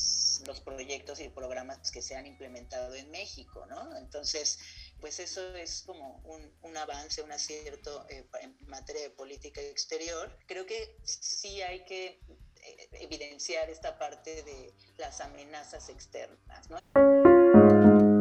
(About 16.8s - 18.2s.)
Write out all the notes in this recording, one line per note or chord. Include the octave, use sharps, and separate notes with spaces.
C#4
F4
G#2
G#2